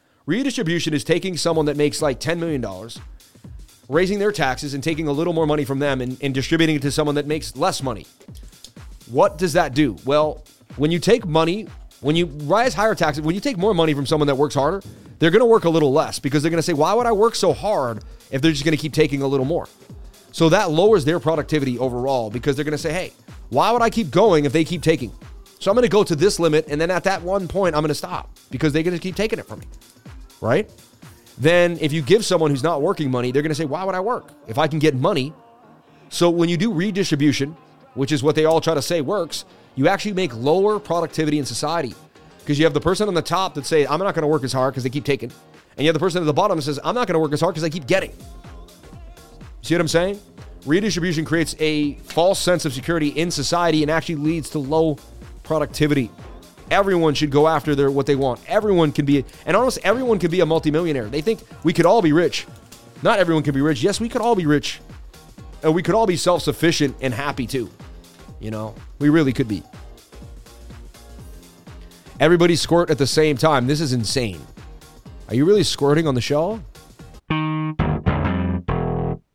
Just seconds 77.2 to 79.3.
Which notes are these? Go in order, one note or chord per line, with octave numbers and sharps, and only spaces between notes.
D#3
G1 D#2
A1 E2 D3
F2 G3
E1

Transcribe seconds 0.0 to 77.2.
Redistribution is taking someone that makes like $10 million, raising their taxes and taking a little more money from them and, and distributing it to someone that makes less money. What does that do? Well, when you take money, when you rise higher taxes, when you take more money from someone that works harder, they're going to work a little less because they're going to say, why would I work so hard if they're just going to keep taking a little more? So that lowers their productivity overall because they're going to say, hey, why would I keep going if they keep taking? So I'm going to go to this limit, and then at that one point, I'm going to stop because they're going to keep taking it from me, right? Then if you give someone who's not working money, they're going to say, why would I work if I can get money? So when you do redistribution, which is what they all try to say works, you actually make lower productivity in society because you have the person on the top that say, I'm not going to work as hard because they keep taking. And you have the person at the bottom that says, I'm not going to work as hard because I keep getting. See what I'm saying? Redistribution creates a false sense of security in society and actually leads to low productivity. Everyone should go after their what they want. Everyone can be, and almost everyone can be a multimillionaire. They think we could all be rich. Not everyone can be rich. Yes, we could all be rich. And we could all be self sufficient and happy too. You know, we really could be. Everybody squirt at the same time. This is insane. Are you really squirting on the show?